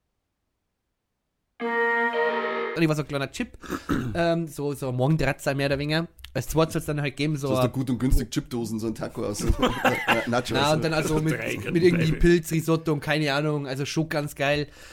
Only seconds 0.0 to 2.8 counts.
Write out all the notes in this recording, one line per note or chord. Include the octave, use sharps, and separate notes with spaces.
A#3 A#4
F3 D#5
G4 A4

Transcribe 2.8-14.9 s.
Und ich war so ein kleiner Chip. ähm, so, so ein Morgendratzer mehr oder weniger. Als zweites soll es dann halt geben, so. Du hast da gut und günstig Chipdosen, so ein Taco aus. Äh, Nachos. Na, und dann also mit, mit irgendwie Bleibe. Pilz, Risotto und keine Ahnung, also schon ganz geil.